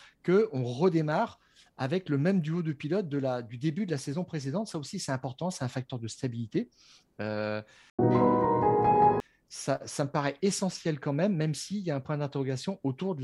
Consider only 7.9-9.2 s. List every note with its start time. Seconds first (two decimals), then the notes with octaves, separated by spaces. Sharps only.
7.99 B2 G3 B3 D#4 F#4 F#5
8.15 C6
8.20 B4 B5
8.42 A#4 A#5
8.62 G#4 G#5
8.84 G#4 G#5
9.02 G#5